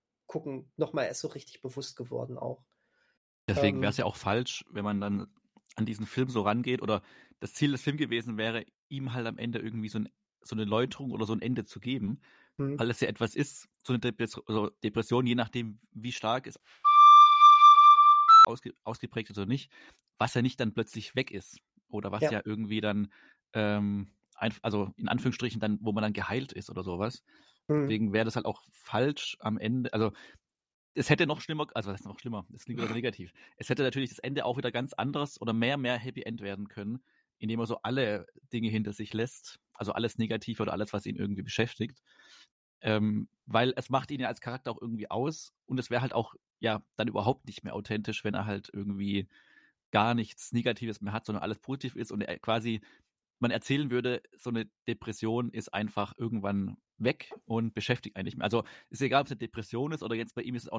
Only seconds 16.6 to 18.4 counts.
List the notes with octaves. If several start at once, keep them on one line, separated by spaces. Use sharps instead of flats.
D6
E6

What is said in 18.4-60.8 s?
ausge, ausgeprägt ist oder nicht, was ja nicht dann plötzlich weg ist oder was ja, ja irgendwie dann, ähm, ein, also in Anführungsstrichen dann, wo man dann geheilt ist oder sowas. Mhm. Deswegen wäre das halt auch falsch am Ende, also es hätte noch schlimmer, also was ist noch schlimmer, das klingt wieder negativ. Es hätte natürlich das Ende auch wieder ganz anderes oder mehr, mehr Happy End werden können, indem er so alle Dinge hinter sich lässt, also alles Negative oder alles, was ihn irgendwie beschäftigt. Ähm, weil es macht ihn ja als Charakter auch irgendwie aus und es wäre halt auch ja dann überhaupt nicht mehr authentisch, wenn er halt irgendwie gar nichts Negatives mehr hat, sondern alles positiv ist und er quasi man erzählen würde, so eine Depression ist einfach irgendwann weg und beschäftigt einen nicht mehr. Also ist egal, ob es eine Depression ist oder jetzt bei ihm ist es auch